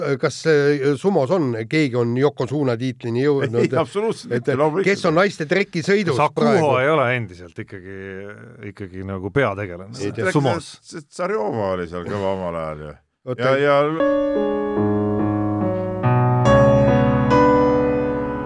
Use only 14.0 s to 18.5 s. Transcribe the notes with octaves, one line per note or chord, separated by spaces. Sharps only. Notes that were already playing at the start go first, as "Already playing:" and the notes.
Already playing: D4 C#5
G#3
G#2
G#2
F#3
B2
C#2 C#5
B3
D4 B4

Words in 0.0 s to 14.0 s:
kas sumos on, keegi on Yokozuna tiitlini jõudnud? ei, absoluutselt mitte, loomulikult. kes on naiste trekisõidus Sakuho praegu? ei ole endiselt ikkagi, ikkagi nagu peategelane sumos. Tsarjova oli seal kõva omal ajal ju ja, ja